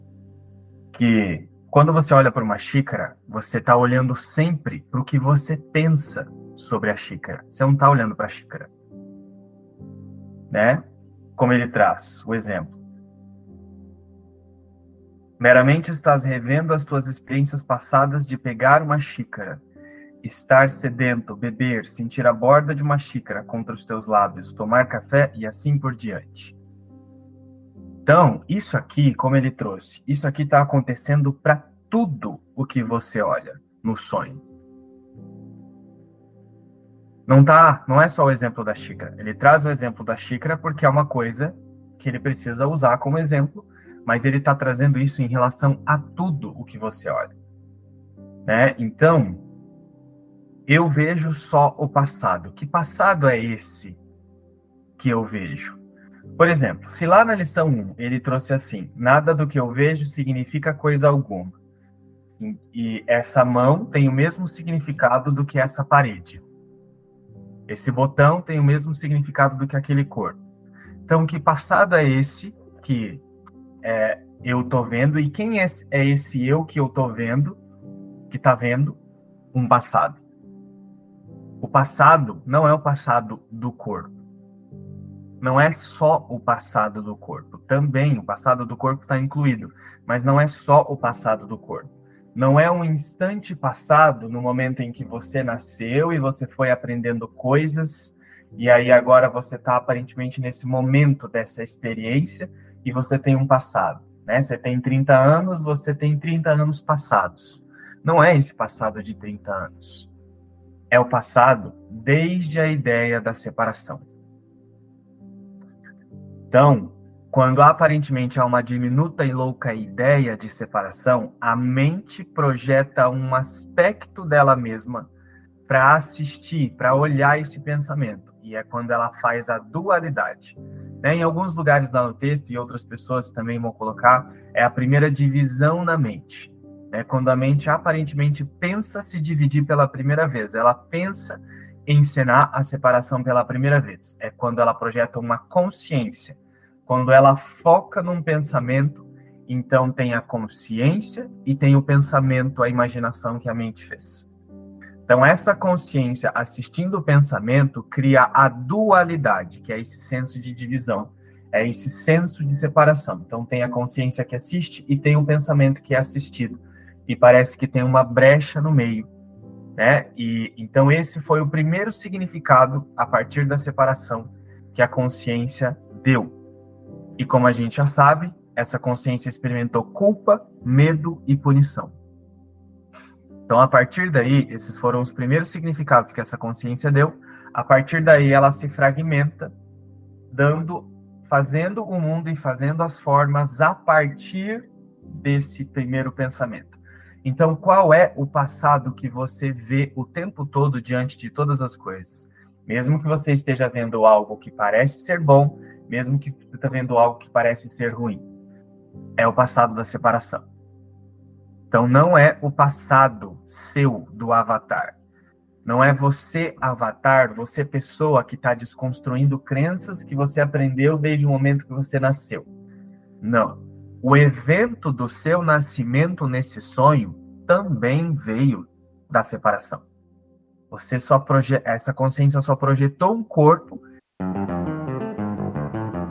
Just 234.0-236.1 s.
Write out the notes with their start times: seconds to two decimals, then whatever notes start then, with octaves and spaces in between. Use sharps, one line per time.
234.20 F#2
234.35 G2
234.48 F2
234.66 D#3
234.87 C3
235.00 A3
235.18 G#2
235.38 G1
235.55 D2
235.74 A2
235.94 F2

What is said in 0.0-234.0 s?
Que quando você olha para uma xícara, você está olhando sempre para o que você pensa sobre a xícara. Você não está olhando para a xícara. né? Como ele traz o exemplo. Meramente estás revendo as tuas experiências passadas de pegar uma xícara, estar sedento, beber, sentir a borda de uma xícara contra os teus lábios, tomar café e assim por diante. Então, isso aqui, como ele trouxe, isso aqui está acontecendo para tudo o que você olha no sonho. Não tá, não é só o exemplo da xícara. Ele traz o exemplo da xícara porque é uma coisa que ele precisa usar como exemplo, mas ele está trazendo isso em relação a tudo o que você olha. Né? Então, eu vejo só o passado. Que passado é esse que eu vejo? Por exemplo, se lá na lição 1 ele trouxe assim: nada do que eu vejo significa coisa alguma. E essa mão tem o mesmo significado do que essa parede. Esse botão tem o mesmo significado do que aquele corpo. Então, que passado é esse que é, eu tô vendo? E quem é, é esse eu que eu tô vendo, que tá vendo um passado? O passado não é o passado do corpo não é só o passado do corpo. Também o passado do corpo está incluído, mas não é só o passado do corpo. Não é um instante passado no momento em que você nasceu e você foi aprendendo coisas, e aí agora você está aparentemente nesse momento dessa experiência e você tem um passado. Né? Você tem 30 anos, você tem 30 anos passados. Não é esse passado de 30 anos. É o passado desde a ideia da separação. Então, quando aparentemente há uma diminuta e louca ideia de separação, a mente projeta um aspecto dela mesma para assistir, para olhar esse pensamento. E é quando ela faz a dualidade. Né? Em alguns lugares lá no texto, e outras pessoas também vão colocar, é a primeira divisão na mente. É quando a mente aparentemente pensa se dividir pela primeira vez. Ela pensa ensinar a separação pela primeira vez. É quando ela projeta uma consciência. Quando ela foca num pensamento, então tem a consciência e tem o pensamento, a imaginação que a mente fez. Então, essa consciência assistindo o pensamento cria a dualidade, que é esse senso de divisão, é esse senso de separação. Então, tem a consciência que assiste e tem o pensamento que é assistido. E parece que tem uma brecha no meio né? E então esse foi o primeiro significado a partir da separação que a consciência deu. E como a gente já sabe, essa consciência experimentou culpa, medo e punição. Então, a partir daí, esses foram os primeiros significados que essa consciência deu. A partir daí, ela se fragmenta, dando, fazendo o mundo e fazendo as formas a partir desse primeiro pensamento. Então, qual é o passado que você vê o tempo todo diante de todas as coisas? Mesmo que você esteja vendo algo que parece ser bom, mesmo que você esteja vendo algo que parece ser ruim, é o passado da separação. Então, não é o passado seu do avatar. Não é você, avatar, você, pessoa, que está desconstruindo crenças que você aprendeu desde o momento que você nasceu. Não o evento do seu nascimento nesse sonho também veio da separação. Você só essa consciência só projetou um corpo